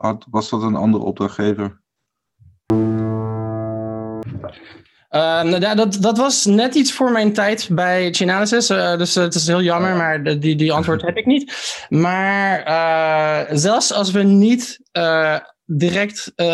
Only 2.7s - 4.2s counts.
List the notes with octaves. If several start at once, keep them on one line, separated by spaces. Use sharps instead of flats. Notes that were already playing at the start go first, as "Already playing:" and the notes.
Already playing: A2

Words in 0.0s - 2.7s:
was dat een andere opdrachtgever?